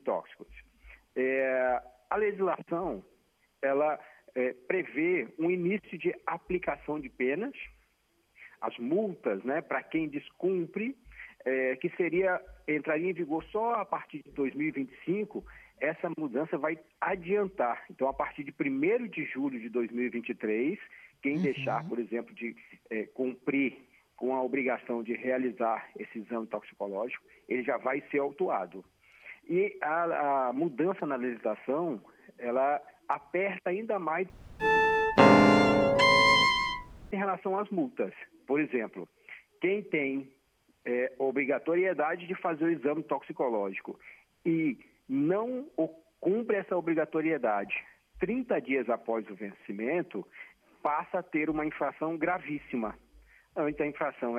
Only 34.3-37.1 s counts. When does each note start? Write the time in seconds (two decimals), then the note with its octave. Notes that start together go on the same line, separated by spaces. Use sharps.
34.61 A4 A5
35.18 A1 C3 G#3 D4 C#5 F5
35.99 B5 C6